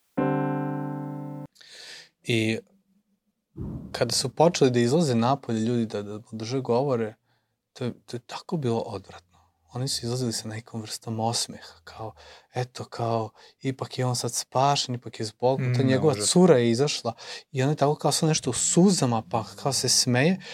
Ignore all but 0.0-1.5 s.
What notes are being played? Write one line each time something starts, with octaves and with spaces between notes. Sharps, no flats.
D3 G3 C4